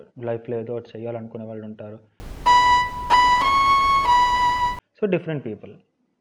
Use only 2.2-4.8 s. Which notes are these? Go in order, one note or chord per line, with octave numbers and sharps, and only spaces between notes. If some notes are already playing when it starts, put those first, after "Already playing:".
B5
B5
C#6
B5